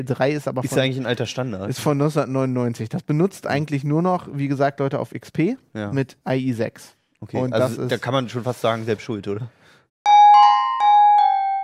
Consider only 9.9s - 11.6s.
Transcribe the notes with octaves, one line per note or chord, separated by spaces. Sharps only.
G#5
C6
A#5
G#5
G5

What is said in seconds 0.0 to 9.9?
3 ist aber Ist von, ja eigentlich ein alter Standard. ist von 1999. Das benutzt eigentlich nur noch, wie gesagt, Leute auf XP Ja. mit IE6. okay. und also das ist- da kann man schon fast sagen, selbst schuld, oder?